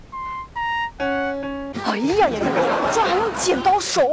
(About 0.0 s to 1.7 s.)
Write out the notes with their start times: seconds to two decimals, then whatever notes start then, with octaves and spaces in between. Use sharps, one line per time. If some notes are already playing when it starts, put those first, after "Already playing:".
0.13 C6
0.56 A#5
1.00 C#4 F#5
1.43 C#4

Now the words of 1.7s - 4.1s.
哎呀呀呀！居然还用剪刀手！